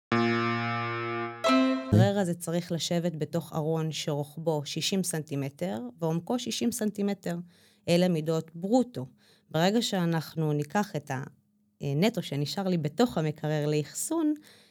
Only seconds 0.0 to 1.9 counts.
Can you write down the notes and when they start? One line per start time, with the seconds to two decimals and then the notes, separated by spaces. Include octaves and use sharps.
0.12 A#2
1.44 C4 C5 E5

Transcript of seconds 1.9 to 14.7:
המקרר הזה צריך לשבת בתוך ארון שרוחבו 60 סנטימטר, ועומקו 60 סנטימטר. אלה מידות ברוטו. ברגע שאנחנו ניקח את הנטו שנשאר לי בתוך המקרר לאחסון,